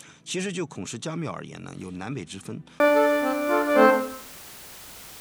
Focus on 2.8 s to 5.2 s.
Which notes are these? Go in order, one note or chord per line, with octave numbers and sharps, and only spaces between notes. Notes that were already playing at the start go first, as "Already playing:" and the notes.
Already playing: D4 D5
A4
C4
F4 A4
D5
A3 C4 C5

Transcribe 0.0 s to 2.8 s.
其实就孔氏家庙而言呢，有南北之分。